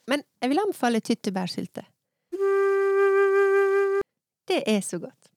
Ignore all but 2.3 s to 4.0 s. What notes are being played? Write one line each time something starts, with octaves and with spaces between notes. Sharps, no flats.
F4
G4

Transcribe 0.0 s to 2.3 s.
Men jeg vil anbefale tyttebærsylte.